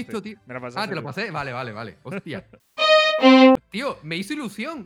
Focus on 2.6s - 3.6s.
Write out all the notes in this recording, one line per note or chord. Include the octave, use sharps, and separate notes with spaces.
D#5
C4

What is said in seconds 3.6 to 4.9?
Tío, me hizo ilusión.